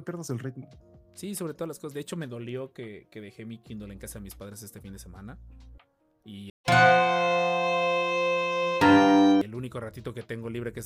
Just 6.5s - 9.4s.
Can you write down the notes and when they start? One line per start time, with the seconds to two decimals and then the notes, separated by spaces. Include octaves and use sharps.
6.68 F3 C5 F#5
8.81 G2 F4 G5 A#5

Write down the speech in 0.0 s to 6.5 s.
pierdas el ritmo. Sí, sobre todas las cosas. De hecho, me dolió que, que dejé mi Kindle en casa de mis padres este fin de semana. Y